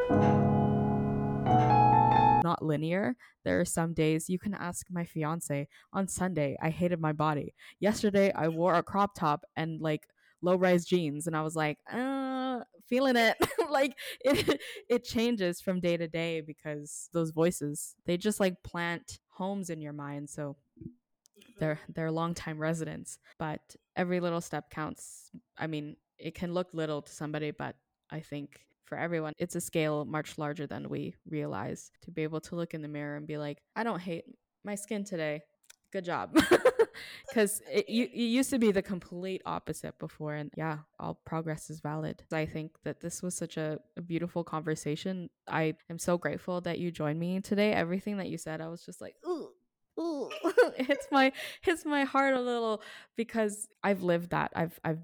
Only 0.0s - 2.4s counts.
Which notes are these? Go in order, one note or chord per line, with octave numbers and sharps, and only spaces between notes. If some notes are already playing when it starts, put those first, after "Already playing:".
Already playing: B4
G#1 F#2 C#3 G#3 B3
B1 B2 A3 F#5
G#5
A5
A5
G#5